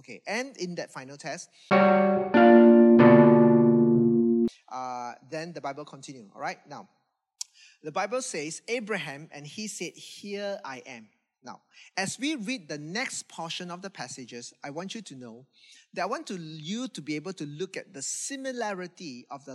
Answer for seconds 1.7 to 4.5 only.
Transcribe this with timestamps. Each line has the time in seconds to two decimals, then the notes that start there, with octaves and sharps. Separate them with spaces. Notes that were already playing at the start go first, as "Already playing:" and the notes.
1.71 G3 F#4 C#5
2.34 A#3 D4 F4 F5
2.99 B2 D3 D4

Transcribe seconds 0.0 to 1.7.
Okay, and in that final test,